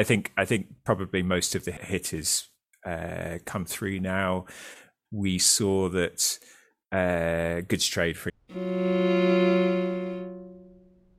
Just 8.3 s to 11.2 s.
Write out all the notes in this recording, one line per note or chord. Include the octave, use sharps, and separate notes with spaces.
F#3 F4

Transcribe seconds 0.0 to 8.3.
think I think probably most of the hit is uh, come through now. We saw that uh, goods trade, for